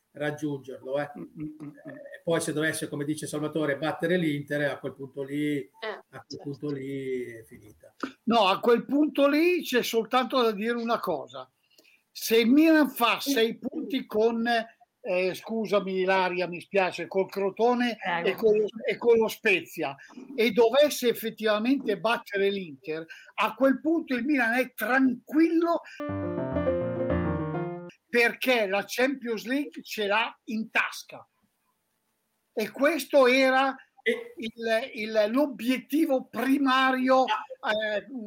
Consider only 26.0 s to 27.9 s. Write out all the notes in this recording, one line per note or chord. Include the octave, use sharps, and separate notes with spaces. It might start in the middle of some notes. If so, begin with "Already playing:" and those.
Already playing: D4
G2
F3
C3
F2 D4
F3 C4
A#2
A#2 C4
F2 D4
D#3
D#3
F3 F4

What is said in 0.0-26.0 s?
raggiungerlo. Eh. Eh, poi se dovesse, come dice Salvatore, battere l'Inter, a quel punto lì, eh, a quel certo. punto lì è finita. No, a quel punto lì c'è soltanto da dire una cosa. Se il Milan fa sei punti con eh, scusami Ilaria, mi spiace, col Crotone e con, lo, e con, lo, Spezia e dovesse effettivamente battere l'Inter, a quel punto il Milan è tranquillo